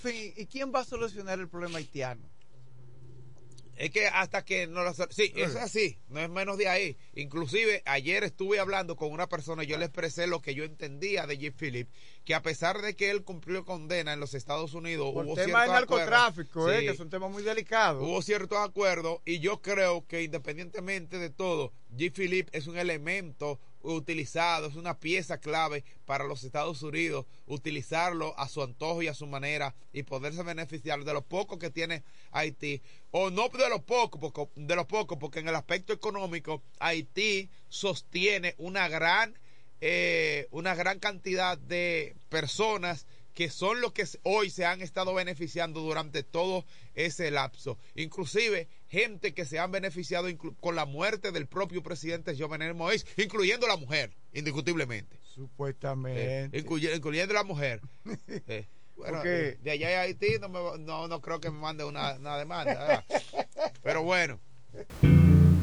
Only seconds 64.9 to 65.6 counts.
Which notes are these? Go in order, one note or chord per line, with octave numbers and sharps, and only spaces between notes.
F2 D3 E3
D3